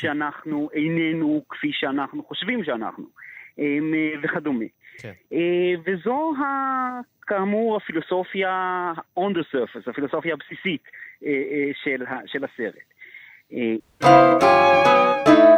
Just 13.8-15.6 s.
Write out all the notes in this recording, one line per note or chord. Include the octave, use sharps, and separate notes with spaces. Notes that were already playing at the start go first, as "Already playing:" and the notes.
C#3 B3 E4 C5 F5
F#2 F4 G4 C#5 G#5
F#3 B3
A3 D#4 E4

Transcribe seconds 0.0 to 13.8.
שאנחנו איננו כפי שאנחנו חושבים שאנחנו, אה, וכדומה. כן. וזו ה- כאמור הפילוסופיה on the surface, הפילוסופיה הבסיסית אה, אה, של, של הסרט. אה,